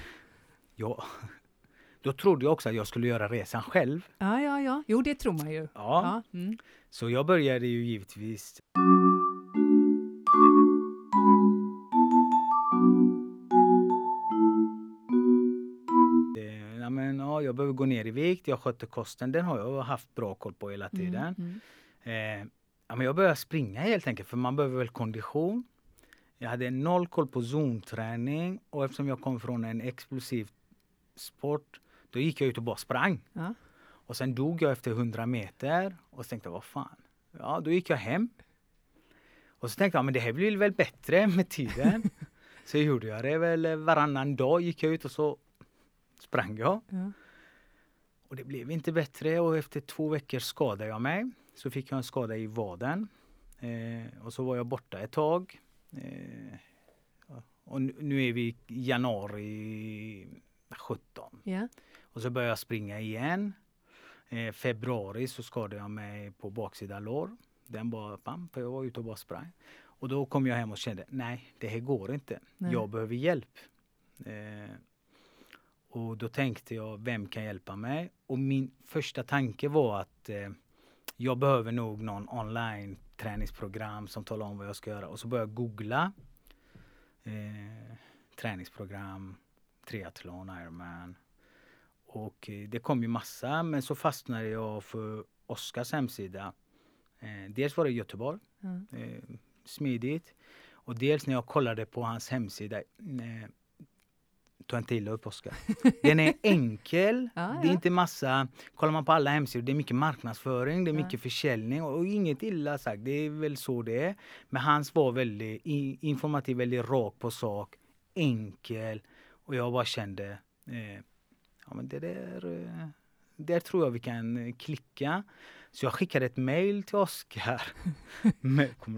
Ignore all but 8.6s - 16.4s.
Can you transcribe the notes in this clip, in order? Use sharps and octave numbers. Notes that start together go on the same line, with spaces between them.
F#3 C#4 F#4 D6
A3 D4 F#4
D6
A3 D4 F#4 C#6
G#3 C#4 F#4 B5
B3 E4 A5
A5
A5
D6
F#3 B3 D4 F#4
F#3 B3 F#4 G#5
A5
A3 E4
B3 F#4
B3 E4 B5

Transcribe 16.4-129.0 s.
eh, ja, men, ja, jag behöver gå ner i vikt, jag skötte kosten, den har jag haft bra koll på hela tiden. Mm. Mm. Eh, ja, men jag började springa helt enkelt för man behöver väl kondition. Jag hade noll koll på zonträning och eftersom jag kom från en explosiv sport då gick jag ut och bara sprang. Ja. Och sen dog jag efter 100 meter och tänkte vad fan. Ja, då gick jag hem. Och så tänkte jag men det här blir väl bättre med tiden. så gjorde jag det väl varannan dag gick jag ut och så sprang jag. Ja. Och det blev inte bättre och efter två veckor skadade jag mig. Så fick jag en skada i vaden. Eh, och så var jag borta ett tag. Eh, och nu, är vi i januari 17. Ja. Och så började jag springa igen. Eh, februari så skadade jag mig på baksida lår. Den bara, bam, för jag var ute och bara sprang. Och då kom jag hem och kände, nej det här går inte. Nej. Jag behöver hjälp. Eh, och då tänkte jag, vem kan hjälpa mig? Och min första tanke var att eh, jag behöver nog någon online träningsprogram som talar om vad jag ska göra. Och så började jag googla eh, träningsprogram, triathlon, Ironman. Och eh, det kom ju massa, men så fastnade jag för Oskars hemsida. Eh, dels var det Göteborg, Ja. eh, smidigt. Och dels när jag kollade på hans hemsida, eh, ta inte illa upp Oskar. Den är enkel, Ja, det är ja. inte massa, kollar man på alla hemsidor, det är mycket marknadsföring, det är Ja. mycket försäljning och, och inget illa sagt, det är väl så det är. Men hans var väldigt i, informativ, väldigt rak på sak, enkel och jag bara kände, eh, ja men det där, eh, där tror jag vi kan eh, klicka. Så jag skickade ett mail till Oskar. Kommer